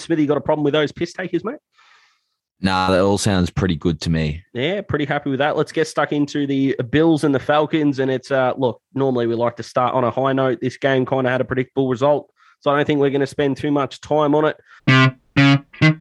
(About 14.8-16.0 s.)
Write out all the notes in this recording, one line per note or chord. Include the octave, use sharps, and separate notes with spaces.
C3
C#3
D#3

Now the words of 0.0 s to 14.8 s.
Smithy, got a problem with those piss takers, mate? Nah, that all sounds pretty good to me. Yeah, pretty happy with that. Let's get stuck into the Bills and the Falcons. And it's uh look, normally we like to start on a high note. This game kind of had a predictable result. So I don't think we're going to spend too much time on it.